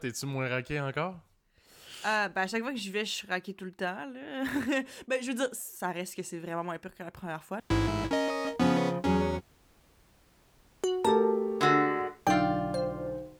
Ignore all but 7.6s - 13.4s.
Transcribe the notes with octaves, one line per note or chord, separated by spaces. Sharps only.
A1 G#2 E4
C#4 A#4 D#5
C#3 F3 B3 C#4
E2 F#3 C#4 G#4
F#4
A3 G4 A4 A#4 A5
D3 G#3 F#4
B1 D3 F4 D5 G5
C5